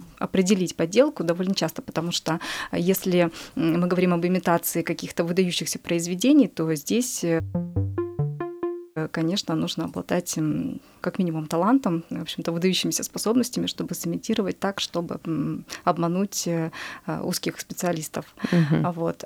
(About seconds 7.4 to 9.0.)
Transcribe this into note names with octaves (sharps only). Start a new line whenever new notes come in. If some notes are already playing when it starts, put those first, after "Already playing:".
Already playing: G2
F3
G2
F4
D3
F4
F4